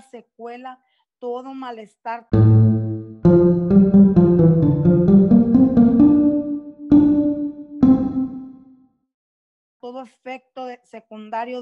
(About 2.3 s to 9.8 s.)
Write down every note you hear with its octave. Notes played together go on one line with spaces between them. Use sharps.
A2
F3
G3
G3
F3
E3
D3
F3
G3
A#3
C4
A#3
D4
D4
C4